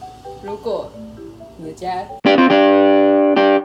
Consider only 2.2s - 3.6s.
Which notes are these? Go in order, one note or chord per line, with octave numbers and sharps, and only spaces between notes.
D4 G4
C4 F4
D4 G4
D4 G4